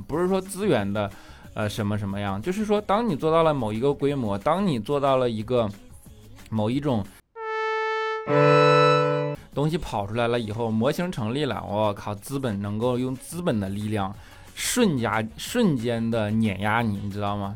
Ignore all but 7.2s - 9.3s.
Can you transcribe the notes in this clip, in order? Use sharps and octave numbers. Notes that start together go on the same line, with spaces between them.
A4
D3 B4 E6